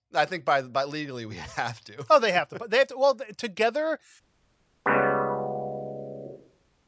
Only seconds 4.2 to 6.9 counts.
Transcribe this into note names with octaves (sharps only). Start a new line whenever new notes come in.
C#2 C#3 G3 B3